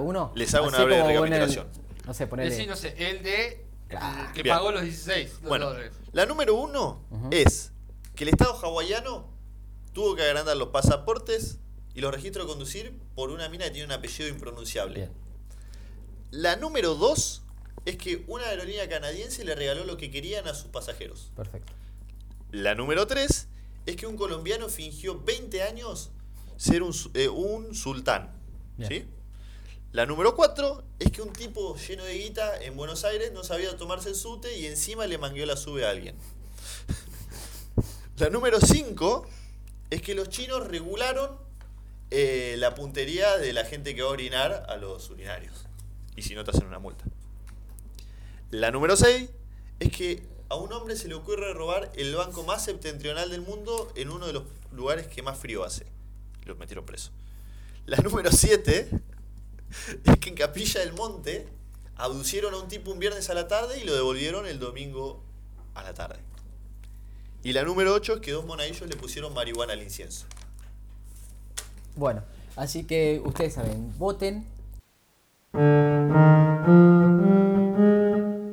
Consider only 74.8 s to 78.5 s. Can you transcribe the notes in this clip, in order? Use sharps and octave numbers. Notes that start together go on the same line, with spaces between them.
D3
D#3
F3
G3
G#3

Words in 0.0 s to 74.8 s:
uno? Les hago Así una breve el- recapitulación. no sé, ponele. Decí, no sé, el de. Claro. el que Bien. pagó los 16 Bueno, dólares. la número uno es que el Estado hawaiano tuvo que agrandar los pasaportes y los registros de conducir por una mina que tiene un apellido impronunciable. Bien. La número dos es que una aerolínea canadiense le regaló lo que querían a sus pasajeros. Perfecto. La número tres es que un colombiano fingió 20 años ser un, eh, un sultán. Bien. ¿Sí? La número cuatro es que un tipo lleno de guita en Buenos Aires no sabía tomarse el sute y encima le mangueó la sube a alguien. La número 5 es que los chinos regularon eh, la puntería de la gente que va a orinar a los urinarios. Y si no te hacen una multa. La número 6 es que a un hombre se le ocurre robar el banco más septentrional del mundo en uno de los lugares que más frío hace. Lo metieron preso. La número 7 es que en Capilla del Monte abducieron a un tipo un viernes a la tarde y lo devolvieron el domingo a la tarde. Y la número 8 es que dos monaguillos le pusieron marihuana al incienso. Bueno, así que ustedes saben, voten